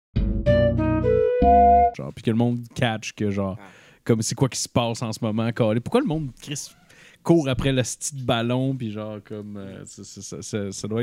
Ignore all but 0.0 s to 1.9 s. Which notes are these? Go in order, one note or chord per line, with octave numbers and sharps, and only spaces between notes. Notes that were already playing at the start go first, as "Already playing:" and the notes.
D1 G1 A2
B1 F#2 A#2 D5
D#4
A4 B4
C#2 G#3 C4 F5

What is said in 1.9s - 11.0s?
genre. Puis que le monde catch que, genre, comme c'est quoi qui se passe en ce moment, Pourquoi le monde court après le style ballon puis genre comme euh, ça, ça- ça- ça- ça doit